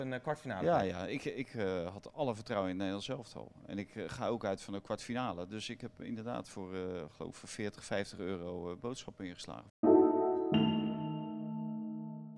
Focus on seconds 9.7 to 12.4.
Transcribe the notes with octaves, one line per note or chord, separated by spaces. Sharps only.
D#4 E4 F#4 A4
D#3 A3 F7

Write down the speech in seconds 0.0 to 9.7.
een eh, kwartfinale. Ja, ja ik, ik eh, had alle vertrouwen in het Nederlands elftal. En ik eh, ga ook uit van de kwartfinale. Dus ik heb inderdaad voor, eh geloof ik, 40, 50 euro eh, boodschappen ingeslagen